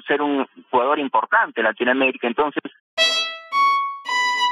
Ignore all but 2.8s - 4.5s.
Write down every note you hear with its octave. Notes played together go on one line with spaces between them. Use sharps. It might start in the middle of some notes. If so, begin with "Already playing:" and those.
E5
C#6
B5